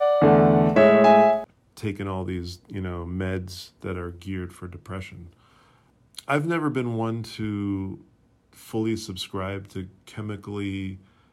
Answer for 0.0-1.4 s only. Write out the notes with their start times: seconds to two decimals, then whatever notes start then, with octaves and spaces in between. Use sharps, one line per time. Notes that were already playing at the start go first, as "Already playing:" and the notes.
Already playing: D5 F#5
0.21 E2 D3 A3
0.76 A2 G#3 C#5 E5
1.04 E5 G#5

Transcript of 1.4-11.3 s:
taking all these you know meds that are geared for depression. I've never been one to fully subscribe to chemically,